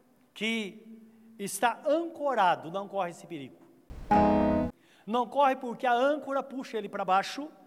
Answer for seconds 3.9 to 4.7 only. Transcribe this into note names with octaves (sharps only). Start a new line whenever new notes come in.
F2 G#3 B3 D#4 E5 G#5 C6